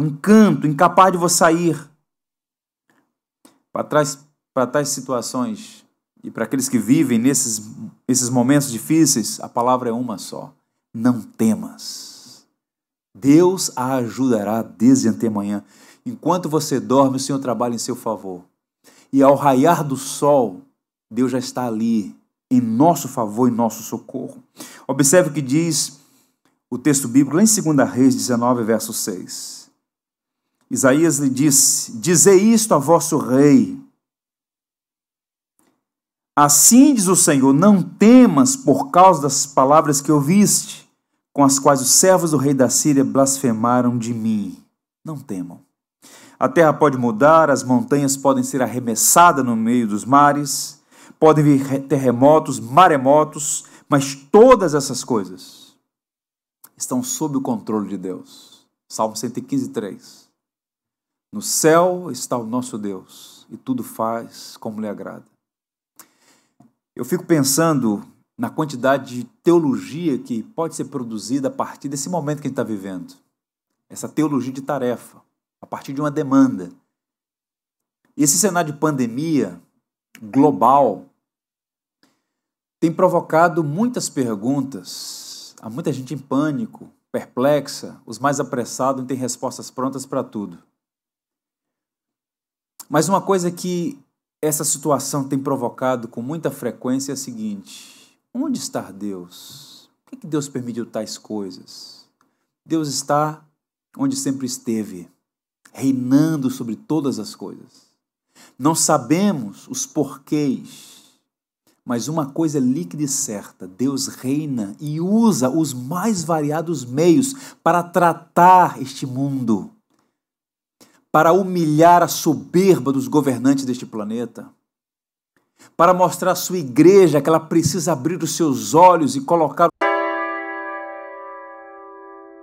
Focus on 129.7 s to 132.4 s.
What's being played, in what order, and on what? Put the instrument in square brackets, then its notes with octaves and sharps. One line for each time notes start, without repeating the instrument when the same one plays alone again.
[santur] E4 G4 C#5 D5